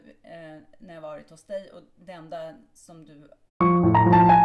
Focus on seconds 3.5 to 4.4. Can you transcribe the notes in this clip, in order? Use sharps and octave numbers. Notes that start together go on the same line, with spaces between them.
F3 C#6
A2
A#5
F3
A5
G#5